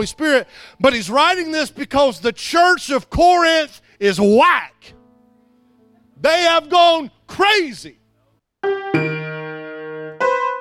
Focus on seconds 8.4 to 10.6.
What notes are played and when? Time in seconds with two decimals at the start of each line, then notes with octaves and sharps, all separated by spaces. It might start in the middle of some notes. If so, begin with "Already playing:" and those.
8.63 G4
8.94 D#3 D7
10.20 B4 C5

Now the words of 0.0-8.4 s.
Spirit, but he's writing this because the church of Corinth is whack. They have gone crazy.